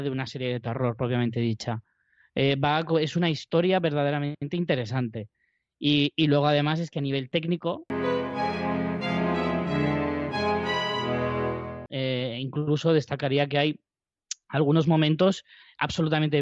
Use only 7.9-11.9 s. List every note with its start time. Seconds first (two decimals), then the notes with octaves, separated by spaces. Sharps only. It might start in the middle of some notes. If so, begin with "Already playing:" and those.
Already playing: F2 C3 G#3
8.02 B4
8.35 F2 C3 G#3 G#5
9.01 E2 C3 F3 G#3 F5
9.34 E5
9.66 E2 D3 G#3 E5
10.32 F2 C3 G#3 G#5
10.66 B5
10.98 E2 B2 G#3